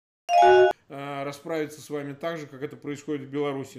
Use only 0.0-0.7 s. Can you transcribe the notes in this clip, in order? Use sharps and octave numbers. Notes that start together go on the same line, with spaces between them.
F#4 D#5 F5 G#5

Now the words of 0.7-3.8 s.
расправиться с вами так же, как это происходит в Беларуси.